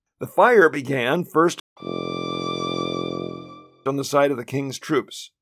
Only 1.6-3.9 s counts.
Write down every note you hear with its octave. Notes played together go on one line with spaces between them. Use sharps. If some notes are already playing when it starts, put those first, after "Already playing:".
F1 D6